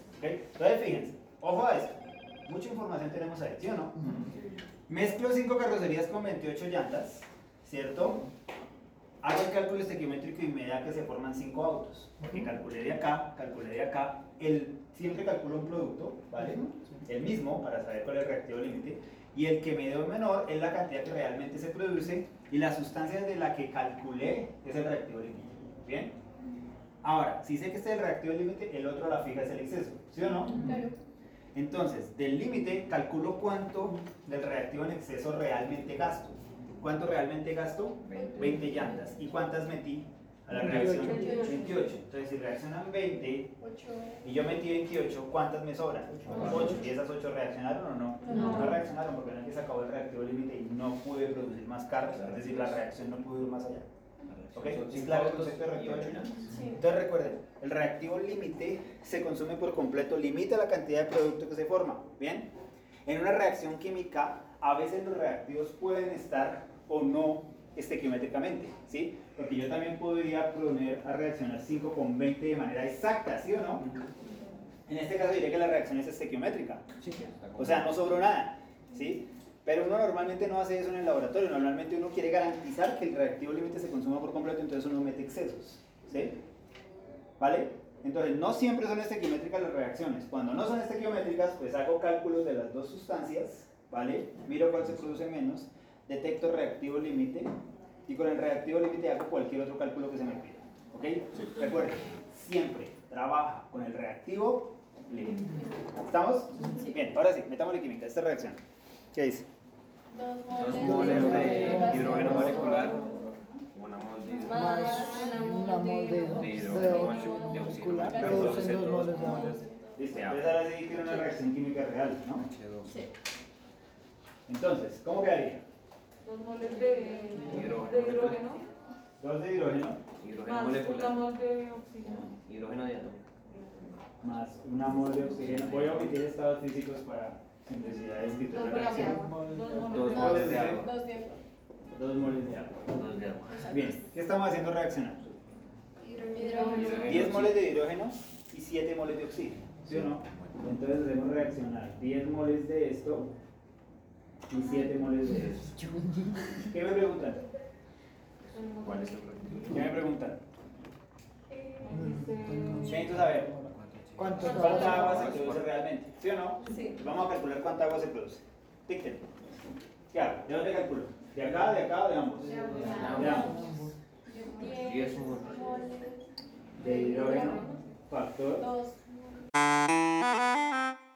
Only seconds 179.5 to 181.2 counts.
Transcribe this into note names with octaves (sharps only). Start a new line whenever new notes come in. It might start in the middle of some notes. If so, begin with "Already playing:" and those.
D3
E3
B3
A3
B3
D4
C4